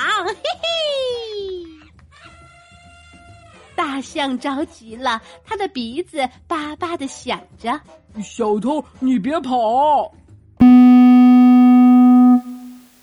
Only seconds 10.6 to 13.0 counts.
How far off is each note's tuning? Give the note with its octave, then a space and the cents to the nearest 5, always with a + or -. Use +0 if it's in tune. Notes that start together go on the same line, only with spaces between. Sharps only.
B3 +15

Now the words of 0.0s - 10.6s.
嘿嘿。大象着急了，他的鼻子巴巴的响着。小偷，你别跑！